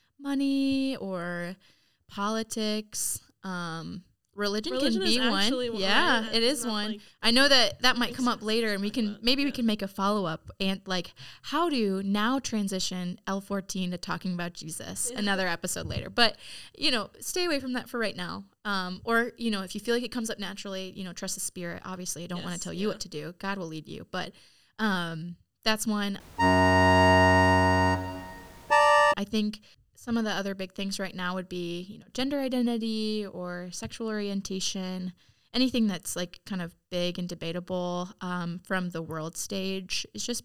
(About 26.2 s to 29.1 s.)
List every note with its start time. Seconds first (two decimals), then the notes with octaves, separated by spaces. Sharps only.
26.39 F#2 A#5
28.71 D5 A5 A#5